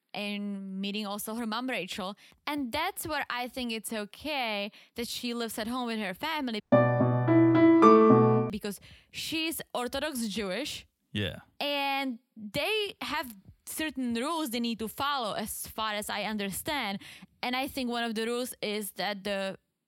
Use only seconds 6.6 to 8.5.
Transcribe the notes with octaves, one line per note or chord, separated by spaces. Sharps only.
B2 D5
B2
E4
E4
A3 D6
B2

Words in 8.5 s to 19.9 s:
because she's Orthodox Jewish Yeah. and they have certain rules they need to follow as far as I understand. And I think one of the rules is that the